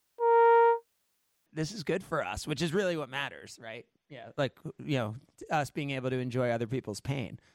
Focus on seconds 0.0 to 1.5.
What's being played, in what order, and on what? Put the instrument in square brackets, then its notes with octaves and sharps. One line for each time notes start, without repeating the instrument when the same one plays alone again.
[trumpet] A#4